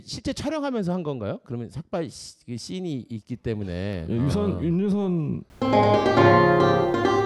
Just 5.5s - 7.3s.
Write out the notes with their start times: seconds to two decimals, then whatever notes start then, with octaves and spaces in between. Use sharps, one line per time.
5.62 C4
5.73 G#3
5.83 G#3
5.94 G4
6.06 G4
6.16 D#2 C#3 F3 F4
6.60 G4
6.94 F4
7.05 G4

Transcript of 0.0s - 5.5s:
실제 촬영하면서 한 건가요? 그러면 삭발 시, 그 씬이 있기 때문에 예, 유선 아. 윤유선